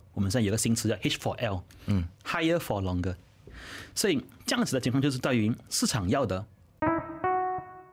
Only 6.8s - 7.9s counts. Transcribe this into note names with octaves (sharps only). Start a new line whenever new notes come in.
D#4
E4
F#4